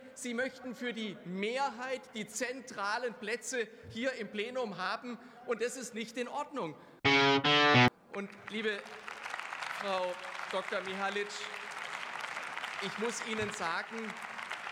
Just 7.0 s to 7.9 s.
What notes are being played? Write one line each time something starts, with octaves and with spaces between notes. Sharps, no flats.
C#3
D3
B2